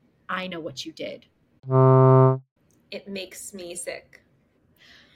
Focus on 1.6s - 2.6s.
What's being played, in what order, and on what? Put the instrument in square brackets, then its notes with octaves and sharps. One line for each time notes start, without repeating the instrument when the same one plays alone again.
[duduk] C3